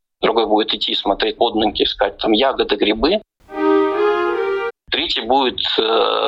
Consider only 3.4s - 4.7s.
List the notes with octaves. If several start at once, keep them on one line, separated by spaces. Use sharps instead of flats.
D#4 G4
F4 G#4
G4 A#4